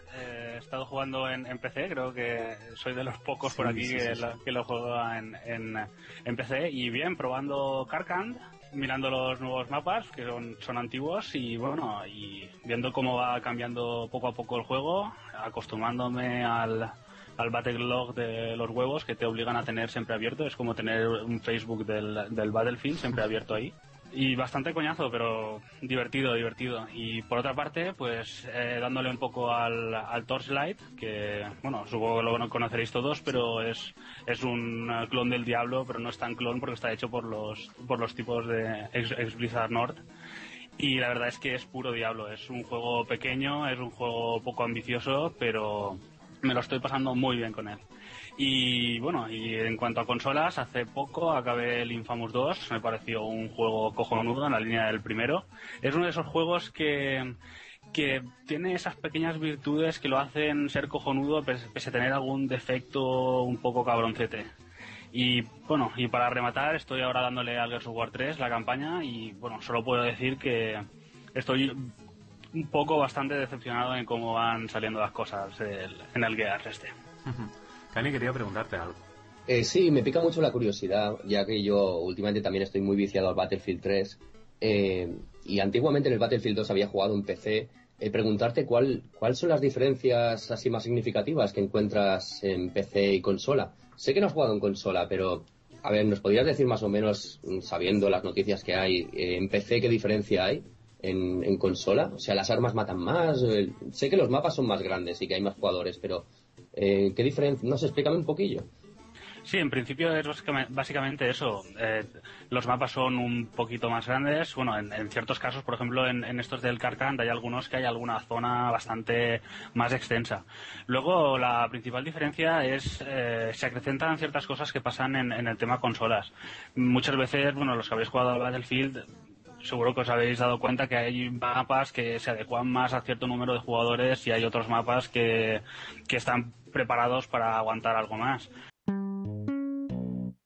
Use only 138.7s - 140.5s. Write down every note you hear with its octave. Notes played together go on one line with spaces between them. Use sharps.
G3
G#2
C#4
B1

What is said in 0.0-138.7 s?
eh, he estado jugando en, en PC, creo que soy de los pocos por aquí sí, que, lo, que lo en, en, en PC. Y bien, probando Karkand, mirando los nuevos mapas, que son, son antiguos, y bueno, y viendo cómo va cambiando poco a poco el juego, acostumbrándome al al backlog de los huevos que te obligan a tener siempre abierto. Es como tener un Facebook del, del Battlefield siempre abierto ahí. Y bastante coñazo, pero divertido, divertido. Y por otra parte, pues eh, dándole un poco al, al Torchlight, que, bueno, supongo que lo conoceréis todos, pero es, es un eh, clon del Diablo, pero no es tan clon porque está hecho por los, por los tipos de ex, Blizzard North. Y la verdad es que es puro Diablo. Es un juego pequeño, es un juego poco ambicioso, pero me lo estoy pasando muy bien con él. Y bueno, y en cuanto a consolas, hace poco acabé el Infamous 2, me pareció un juego cojonudo en la línea del primero. Es uno de esos juegos que que tiene esas pequeñas virtudes que lo hacen ser cojonudo pese, a tener algún defecto un poco cabroncete. Y bueno, y para rematar, estoy ahora dándole al Gears of War 3 la campaña y bueno, solo puedo decir que estoy un poco bastante decepcionado en cómo van saliendo las cosas el- en el Gears este. Cani, quería preguntarte algo. Eh, sí, me pica mucho la curiosidad, ya que yo últimamente también estoy muy viciado al Battlefield 3. eh, y antiguamente en el Battlefield 2 había jugado en PC. eh, preguntarte cuál, cuáles son las diferencias así más significativas que encuentras en PC y consola. Sé que no has jugado en consola, pero a ver, ¿nos podrías decir más o menos, mm, sabiendo las noticias que hay, eh, en PC qué diferencia hay en, consola? O sea, las armas matan más. el- sé que los mapas son más grandes y que hay más jugadores, pero eh, ¿qué diferencia? No sé, explícame un poquillo. Sí, en principio es básicame- básicamente eso. Eh, los mapas son un poquito más grandes. Bueno, en, en ciertos casos, por ejemplo, en, en estos del Carcant hay algunos que hay alguna zona bastante más extensa. Luego, la principal diferencia es eh, se acrecentan ciertas cosas que pasan en, en el tema consolas. Muchas veces, bueno, los que habéis jugado al Battlefield seguro que os habéis dado cuenta que hay mapas que se adecuan más a cierto número de jugadores y hay otros mapas que, que están preparados para aguantar algo más.